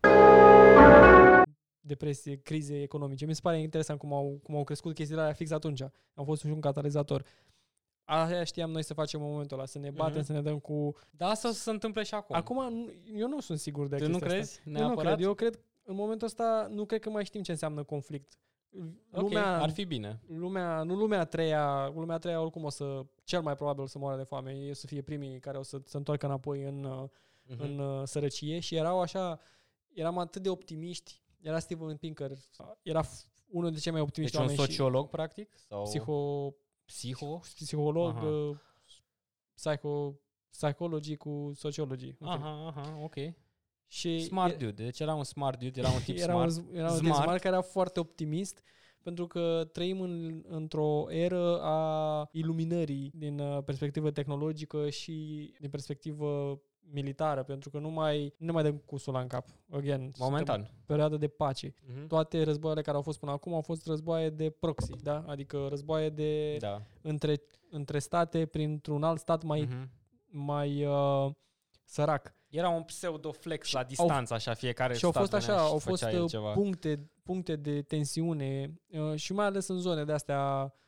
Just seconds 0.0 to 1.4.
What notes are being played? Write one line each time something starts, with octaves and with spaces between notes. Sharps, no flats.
C2 G#4
B1 C#4 D4
F#4